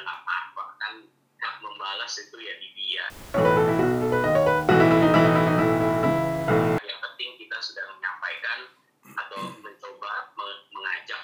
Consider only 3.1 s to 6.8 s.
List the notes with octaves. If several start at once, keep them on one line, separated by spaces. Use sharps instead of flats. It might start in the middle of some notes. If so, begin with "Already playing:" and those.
B1 A2 E3 C#5
B4
A4
E4
B1 B2 F#4
A4
B4
D#2 D#3 D#5
C#5
B4
B1 A2 E3 F#4
E4
E4
D#4
B1 A2 E3 E4
D#4
E4
D#4
B1 A2 E3 E4
E4
C#2 C#3 E3 E4
B1 A2 E3